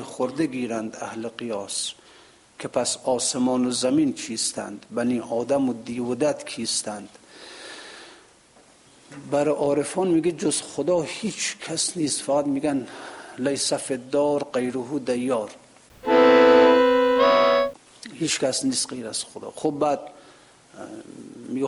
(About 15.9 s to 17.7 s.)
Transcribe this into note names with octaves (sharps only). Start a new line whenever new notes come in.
B3 C4 E4 A4 B4
B3 C#5 E5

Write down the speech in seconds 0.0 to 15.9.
خورده گیرند اهل قیاس که پس آسمان و زمین چیستند؟ بنی آدم و دیودت کیستند؟ بر عارفان میگه جز خدا هیچ کس نیست. فقط میگن لیس دار غیره دیار.